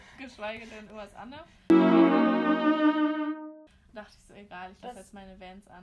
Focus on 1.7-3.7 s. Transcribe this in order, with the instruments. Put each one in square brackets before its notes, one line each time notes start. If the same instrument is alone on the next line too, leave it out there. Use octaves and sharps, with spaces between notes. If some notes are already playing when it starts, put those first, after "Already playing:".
Already playing: [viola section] F#3 A#3 C#4 E4
D#4